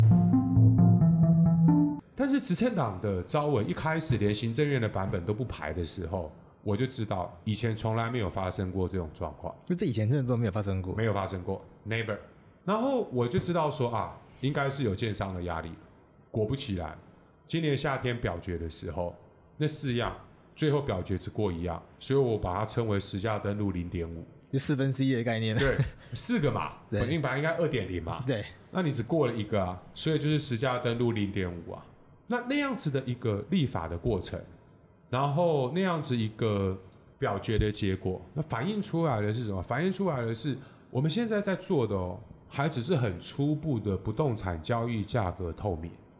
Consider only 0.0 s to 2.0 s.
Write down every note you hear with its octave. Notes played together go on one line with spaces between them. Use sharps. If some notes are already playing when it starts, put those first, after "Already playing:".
Already playing: A2
F3
C4
A2
F3
E3
E3
E3
D4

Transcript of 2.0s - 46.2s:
但是执政党的招文一开始连行政院的版本都不排的时候，我就知道以前从来没有发生过这种状况。就这以前真的都没有发生过，没有发生过，never。然后我就知道说啊，应该是有建商的压力。果不其然，今年夏天表决的时候，那四样最后表决只过一样，所以我把它称为实价登录零点五。就四分之一的概念，对，四个嘛，本金版应该二点零嘛，对，那你只过了一个啊，所以就是实价登录零点五啊，那那样子的一个立法的过程，然后那样子一个表决的结果，那反映出来的是什么？反映出来的是我们现在在做的哦，还只是很初步的不动产交易价格透明，